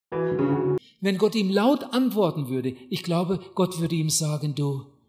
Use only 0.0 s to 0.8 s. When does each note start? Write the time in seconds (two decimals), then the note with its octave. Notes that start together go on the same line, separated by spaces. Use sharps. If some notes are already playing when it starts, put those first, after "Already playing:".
0.12 E3 F#4
0.31 D3
0.39 C#3
0.52 F#4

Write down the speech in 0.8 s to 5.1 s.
Wenn Gott ihm laut antworten würde, ich glaube, Gott würde ihm sagen, du,